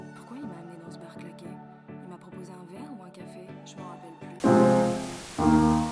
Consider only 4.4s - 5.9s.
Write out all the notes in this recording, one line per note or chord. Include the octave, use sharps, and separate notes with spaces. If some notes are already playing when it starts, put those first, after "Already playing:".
C3 F3 G#3 C4
D#2 D#3 A#3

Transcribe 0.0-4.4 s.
Pourquoi il m'a amené dans ce bar claqué? Il m'a proposé un verre ou un café? Je m'en rappelle plus.